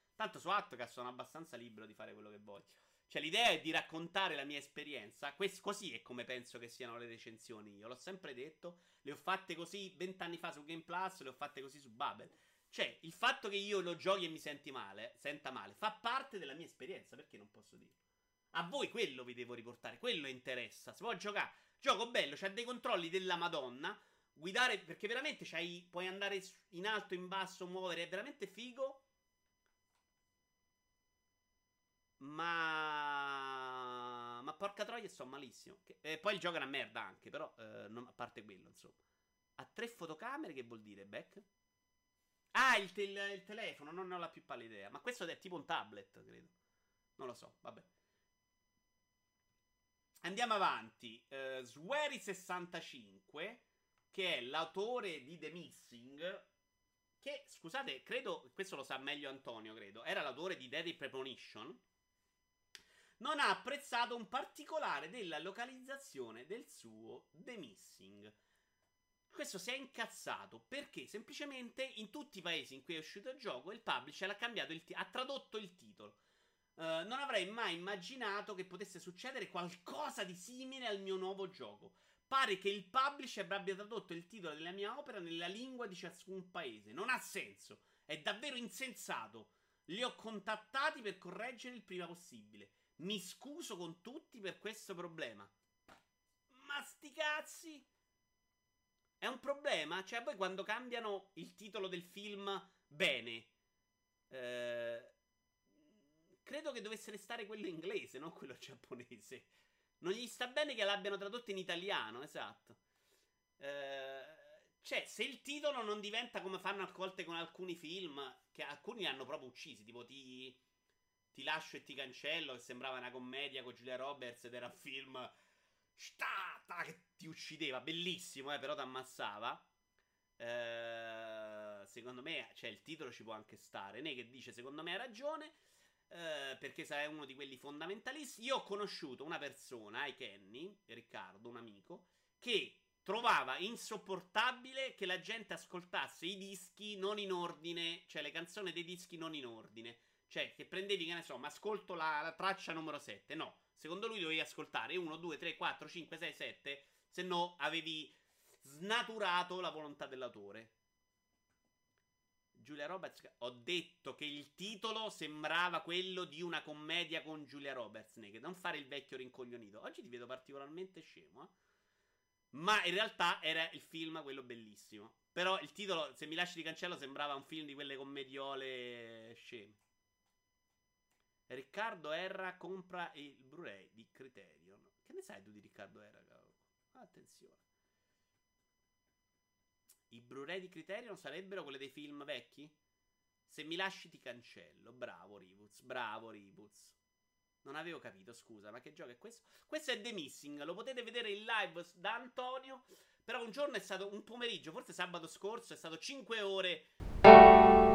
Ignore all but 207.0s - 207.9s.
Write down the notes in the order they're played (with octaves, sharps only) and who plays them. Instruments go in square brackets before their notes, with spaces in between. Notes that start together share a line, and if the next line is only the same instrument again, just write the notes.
[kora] G3 A3 F#4